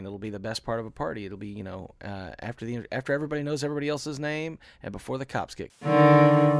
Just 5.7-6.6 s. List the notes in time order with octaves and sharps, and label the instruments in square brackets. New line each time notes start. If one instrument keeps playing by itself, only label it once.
[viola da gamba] D3 D#3